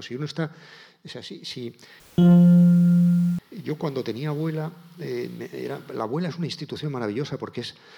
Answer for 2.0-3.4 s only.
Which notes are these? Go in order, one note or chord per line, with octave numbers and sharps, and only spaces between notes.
F3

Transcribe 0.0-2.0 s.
Si uno está. Es así, si,